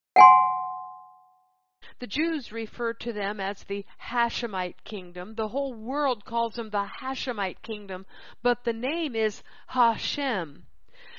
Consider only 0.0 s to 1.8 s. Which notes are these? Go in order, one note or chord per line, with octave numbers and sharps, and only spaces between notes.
F#5 G#5 C6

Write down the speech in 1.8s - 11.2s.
The Jews refer to them as the Hashemite kingdom. The whole world calls them the Hashemite kingdom, but the name is Hashem.